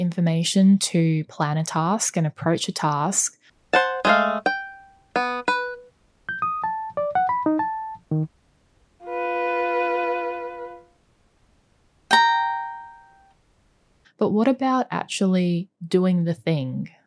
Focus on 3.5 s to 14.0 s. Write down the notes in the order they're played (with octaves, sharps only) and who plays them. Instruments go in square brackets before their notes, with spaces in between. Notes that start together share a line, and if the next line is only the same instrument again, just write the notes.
[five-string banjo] C5 F#5 A5
G#3 A3 F5
G5
B3
B4
[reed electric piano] G6
D#6
A5
D5
F#5
B5
D#4
A5
D#3
[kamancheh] F4 B4
[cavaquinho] G5 A#5